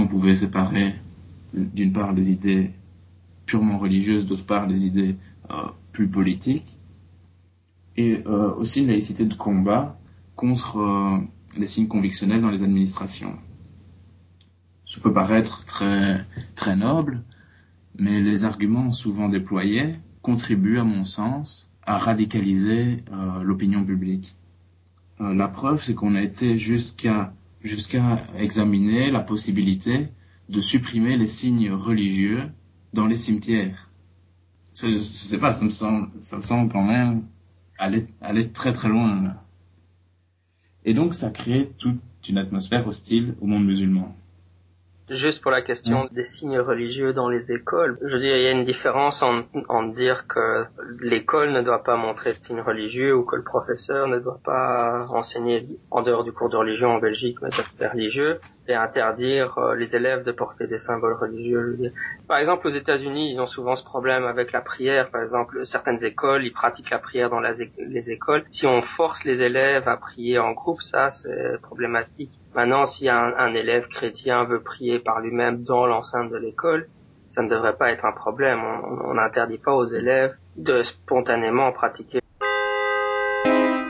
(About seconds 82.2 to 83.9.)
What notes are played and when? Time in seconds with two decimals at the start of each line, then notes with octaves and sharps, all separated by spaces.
82.41 G#4 C5 D#6 G6 B6
83.45 C4 D#4 E4 D#7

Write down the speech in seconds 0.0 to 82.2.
on pouvait séparer d'une part les idées purement religieuses, d'autre part les idées euh, plus politiques. Et euh, aussi une laïcité de combat contre les signes convictionnels dans les administrations. Ça peut paraître très, très noble, mais les arguments souvent déployés contribuent, à mon sens, à radicaliser euh, l'opinion publique. Euh, la preuve, c'est qu'on a été jusqu'à jusqu'à examiner la possibilité de supprimer les signes religieux dans les cimetières. Je, je sais pas, ça me semble, ça me semble quand même aller, aller très très loin. Là. Et donc, ça crée toute une atmosphère hostile au monde musulman. Juste pour la question des signes religieux dans les écoles, je veux dire, il y a une différence en, en dire que l'école ne doit pas montrer de signes religieux ou que le professeur ne doit pas enseigner en dehors du cours de religion en Belgique, mais de religieux, et interdire euh, les élèves de porter des symboles religieux. Par exemple, aux États-Unis, ils ont souvent ce problème avec la prière. Par exemple, certaines écoles, ils pratiquent la prière dans les écoles. Si on force les élèves à prier en groupe, ça, c'est problématique. Maintenant, si un, un, élève chrétien veut prier par lui-même dans l'enceinte de l'école, ça ne devrait pas être un problème. On n'interdit pas aux élèves de spontanément pratiquer